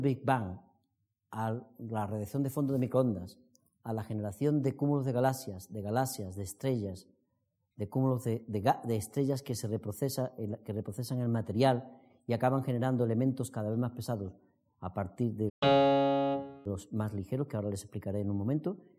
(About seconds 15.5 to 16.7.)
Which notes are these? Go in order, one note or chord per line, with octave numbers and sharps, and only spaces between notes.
C#3